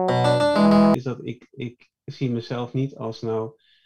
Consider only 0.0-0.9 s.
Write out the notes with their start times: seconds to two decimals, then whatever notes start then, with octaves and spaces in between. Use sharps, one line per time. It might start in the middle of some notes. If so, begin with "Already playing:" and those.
Already playing: F#3
0.09 B2
0.25 D4
0.40 D4
0.56 E3 G#3
0.71 G#3